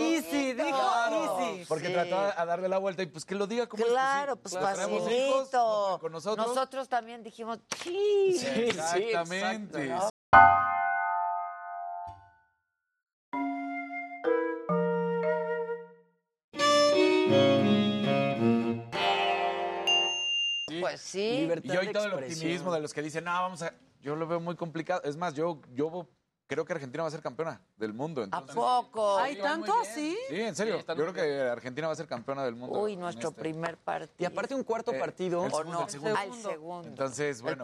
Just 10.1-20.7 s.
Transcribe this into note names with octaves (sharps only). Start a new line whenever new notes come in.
F5 G5 A5 C6 D#6 F#6
C#4 F5
E4 A#4 B4
F3 A#4
D#5
D4 D5
D#4 F#4
A2 C#3 C#4
G#3
C#3
A#2
F2 A#2 G3
F7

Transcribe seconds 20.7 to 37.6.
sí. Pues sí. Libertad Y hoy todo el optimismo de los que dicen, no, vamos a... Yo lo veo muy complicado. Es más, yo, yo creo que Argentina va a ser campeona del mundo. ¿A Entonces, poco? ¿Hay tanto así? Sí, en serio. Sí, yo creo que Argentina va a ser campeona del mundo. Uy, nuestro este. primer partido. Y aparte un cuarto Eh, partido. el ¿O segundo, no? el segundo. Al segundo. Entonces, bueno.